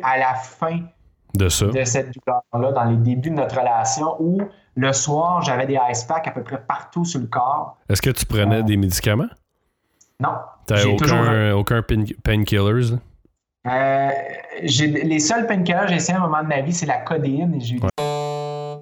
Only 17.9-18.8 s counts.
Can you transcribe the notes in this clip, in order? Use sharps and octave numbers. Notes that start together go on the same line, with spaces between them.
D3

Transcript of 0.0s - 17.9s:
à la fin De ça. de cette douleur-là, dans les débuts de notre relation, où le soir, j'avais des ice packs à peu près partout sur le corps. Est-ce que tu prenais Ah. des médicaments? Non. Toujours- aucun, aucun pain- painkillers? Euh, j'ai- les seuls painkillers que j'ai essayé à un moment de ma vie, c'est la codéine et j'ai eu Ouais.